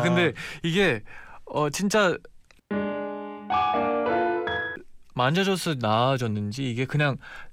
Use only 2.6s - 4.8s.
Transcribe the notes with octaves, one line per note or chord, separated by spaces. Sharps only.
G#3 D4
F#5 G#5 D6
A#3 D4
F4 A4 B4
G#6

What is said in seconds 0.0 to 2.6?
근데 이게 어 진짜